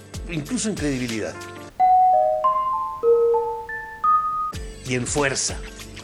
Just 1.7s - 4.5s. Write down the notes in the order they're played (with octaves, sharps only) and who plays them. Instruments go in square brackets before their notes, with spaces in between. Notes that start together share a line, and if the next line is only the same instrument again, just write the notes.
[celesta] F#5
D#5
C6
A5
A#4
A5
A6
D#6